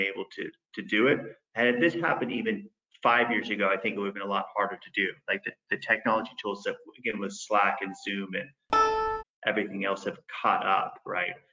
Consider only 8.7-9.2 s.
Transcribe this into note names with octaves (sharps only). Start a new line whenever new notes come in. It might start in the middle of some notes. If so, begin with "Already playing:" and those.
A4